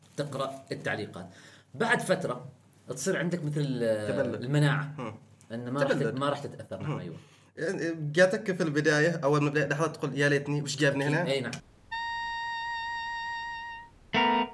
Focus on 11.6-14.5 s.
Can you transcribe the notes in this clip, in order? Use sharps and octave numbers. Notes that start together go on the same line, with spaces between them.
A#5
A3 B3 A#4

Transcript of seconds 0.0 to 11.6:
تقرأ التعليقات. بعد فترة تصير عندك مثل تبلد. المناعة إن ما راح. ما راح تتأثر. نعم أيوه. جاتك في البداية أول ما بدأت لحظه تقول يا ليتني وش جابني هنا؟ أي نعم.